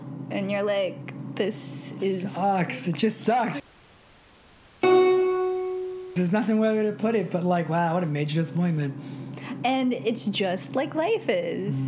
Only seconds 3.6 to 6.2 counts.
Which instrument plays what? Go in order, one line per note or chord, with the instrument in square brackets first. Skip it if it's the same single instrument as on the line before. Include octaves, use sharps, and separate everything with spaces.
[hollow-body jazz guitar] F#4